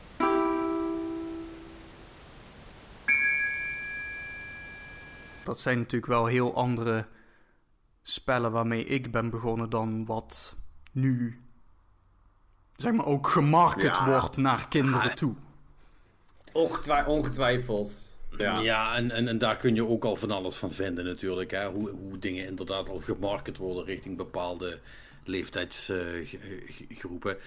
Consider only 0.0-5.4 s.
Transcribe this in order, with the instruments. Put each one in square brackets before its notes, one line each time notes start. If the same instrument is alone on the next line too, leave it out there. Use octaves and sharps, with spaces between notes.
[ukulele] E4 G4
[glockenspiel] G#6 C#7 D7